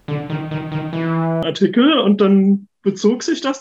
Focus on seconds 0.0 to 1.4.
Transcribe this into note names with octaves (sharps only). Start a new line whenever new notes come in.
D3
D#3
D#3
D#3
E3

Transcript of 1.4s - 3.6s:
Artikel und dann bezog sich das